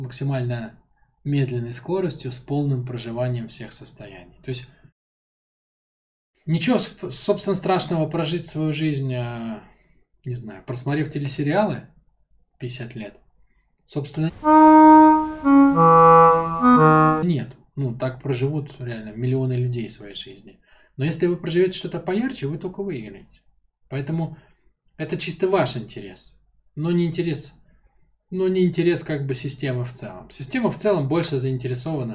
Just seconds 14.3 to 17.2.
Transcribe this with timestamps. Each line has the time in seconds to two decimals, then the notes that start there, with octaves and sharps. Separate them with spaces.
14.45 D#4
15.45 C#4
15.74 E3
16.61 B3
16.77 D#3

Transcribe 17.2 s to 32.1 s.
нет. Ну, так проживут реально миллионы людей своей жизни. Но если вы проживете что-то поярче, вы только выиграете. Поэтому это чисто ваш интерес, но не интерес, но не интерес как бы системы в целом. Система в целом больше заинтересована,